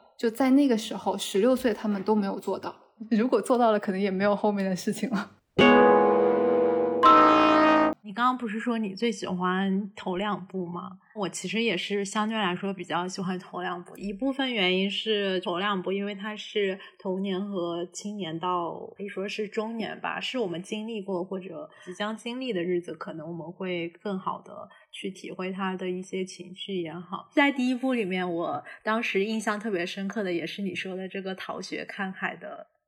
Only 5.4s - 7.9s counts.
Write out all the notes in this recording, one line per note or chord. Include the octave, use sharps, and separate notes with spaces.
E2 A#2 G#3 B3 B4 C#5
A1 D#4 C6 E6